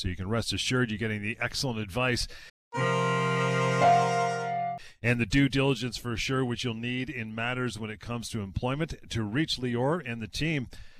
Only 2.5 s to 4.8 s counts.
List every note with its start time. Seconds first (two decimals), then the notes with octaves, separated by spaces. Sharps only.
2.75 C3 F3 A#4 C5
3.81 D5 F5 F#5